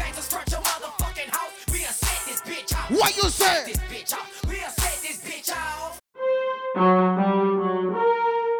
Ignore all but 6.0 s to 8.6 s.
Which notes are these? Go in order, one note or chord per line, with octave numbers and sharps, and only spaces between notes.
C5
F#3
G3
F#3
A#4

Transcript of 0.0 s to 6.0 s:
Gangsters front your motherfucking house. We'll set this bitch off. What you say? Set this bitch off. We'll set this bitch off.